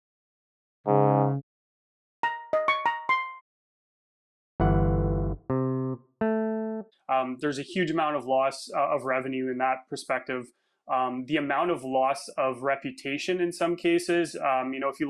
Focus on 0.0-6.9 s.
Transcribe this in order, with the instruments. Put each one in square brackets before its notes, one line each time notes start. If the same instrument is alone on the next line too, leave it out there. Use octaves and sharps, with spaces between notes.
[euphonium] G#2 [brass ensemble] C#3
[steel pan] A#5
D#5
C#6
A#5
C6
[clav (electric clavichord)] G1 E3 F#5
C3
A3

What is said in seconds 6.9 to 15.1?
um, there's a huge amount of loss uh, of revenue in that perspective. Um, the amount of loss of reputation in some cases, um, you know, if you